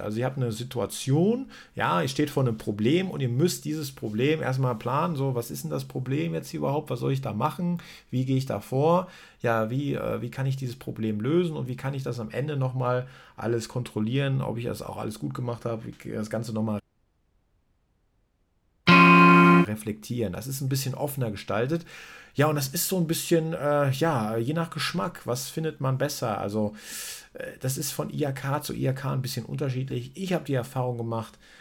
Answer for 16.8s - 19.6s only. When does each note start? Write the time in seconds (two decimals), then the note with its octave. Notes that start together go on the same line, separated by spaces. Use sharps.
18.88 F3 C#4 C6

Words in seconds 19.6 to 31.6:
reflektieren. Das ist ein bisschen offener gestaltet. Ja, und das ist so ein bisschen, äh, ja, je nach Geschmack, was findet man besser? Also, äh, das ist von IAK zu IAK ein bisschen unterschiedlich. Ich habe die Erfahrung gemacht,